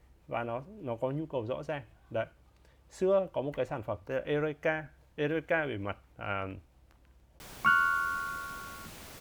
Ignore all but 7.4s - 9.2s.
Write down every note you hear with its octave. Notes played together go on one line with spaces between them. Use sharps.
C#6 F6 F#6